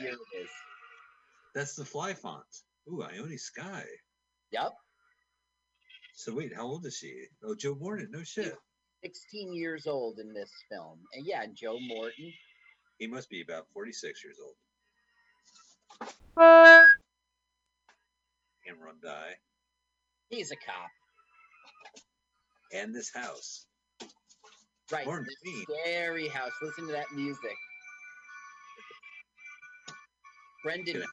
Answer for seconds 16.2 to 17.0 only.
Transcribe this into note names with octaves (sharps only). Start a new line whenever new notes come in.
E4
G#6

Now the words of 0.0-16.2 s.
year it is. That's the fly font. Ooh, Ione Skye. Yep, So wait, how old is she? Oh, Joe Morton. No shit. 16 years old in this film. And yeah, Joe Morton. He must be about 46 years old.